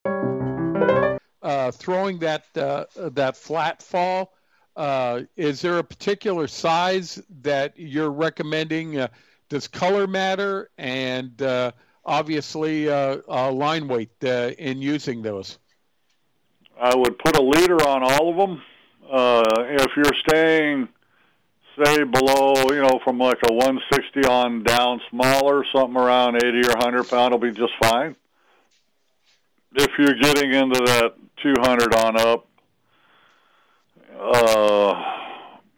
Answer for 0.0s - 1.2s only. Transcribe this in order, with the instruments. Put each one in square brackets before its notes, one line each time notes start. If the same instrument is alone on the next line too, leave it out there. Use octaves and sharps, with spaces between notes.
[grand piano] G3 C#5
C3
C2
E3
G3
B4
C5
C2 C#5
D5